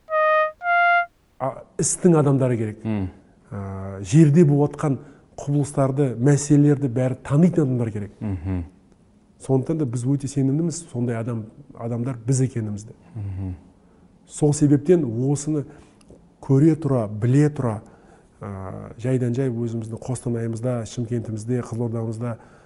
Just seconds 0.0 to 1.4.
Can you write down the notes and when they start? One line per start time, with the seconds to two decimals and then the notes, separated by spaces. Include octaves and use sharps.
0.11 D#5
0.64 F5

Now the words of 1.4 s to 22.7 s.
істің адамдары керек. Жерде болып жатқан құбылыстарды мәселелерді бәрі танитын адамдар керек. Сондықтан да біз өте сенімдіміз сондай адам адамдар біз екенімізді. Сол себептен осыны көре тұра біле тұра ә, жайдан жай өзіміздің қостанайымызда шымкентімізде қызылордамызда